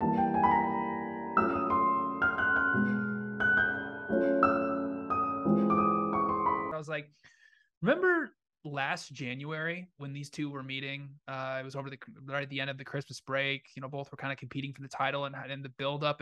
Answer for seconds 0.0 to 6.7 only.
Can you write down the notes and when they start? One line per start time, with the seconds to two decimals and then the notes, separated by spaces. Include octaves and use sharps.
0.01 E3 G3 A#3 A5
0.17 G5
0.34 G#5
0.43 B5
0.51 A#5
1.37 F#3 A3 C#4 F4 E6
1.53 D#6
1.70 C6
2.22 F6
2.38 F#6
2.56 F#6
2.73 B2 G#3 B3
3.40 F#6
3.57 G6
4.08 F#3 A3 C#4 F4
4.43 E6
5.10 D#6
5.45 E3 G#3 C4 F4
5.70 D6
5.78 D#6
6.13 C#6
6.29 C6
6.46 B5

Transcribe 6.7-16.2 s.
I was like, remember last January when these two were meeting? Uh, it was over the right at the end of the Christmas break. You know, both were kind of competing for the title and, and the build up